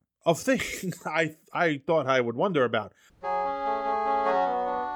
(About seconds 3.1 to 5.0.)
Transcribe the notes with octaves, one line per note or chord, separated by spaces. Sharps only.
F#3 G#4
C#4
A3
A3
C#4
F#3 F#4
B3
D4